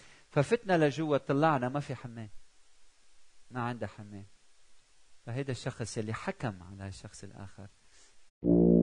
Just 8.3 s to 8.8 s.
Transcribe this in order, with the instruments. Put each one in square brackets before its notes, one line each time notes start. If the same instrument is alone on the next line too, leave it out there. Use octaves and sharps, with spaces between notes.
[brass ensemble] A#1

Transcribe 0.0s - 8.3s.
ففتنا لجوا طلعنا ما في حمام. ما عندها حمام. فهذا الشخص اللي حكم على الشخص الآخر.